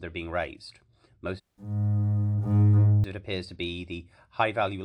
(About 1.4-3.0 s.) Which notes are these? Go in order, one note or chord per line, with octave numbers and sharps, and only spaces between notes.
G#2
G#2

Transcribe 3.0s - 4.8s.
of it appears to be the high value